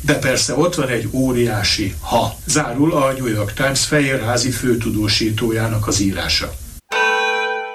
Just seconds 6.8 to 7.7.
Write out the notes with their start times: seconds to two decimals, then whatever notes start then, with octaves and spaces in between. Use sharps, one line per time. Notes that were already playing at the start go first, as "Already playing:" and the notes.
6.92 A3 B4 G5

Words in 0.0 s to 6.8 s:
De persze ott van egy óriási ha. Zárul a New York Times fehérházi főtudósítójának az írása.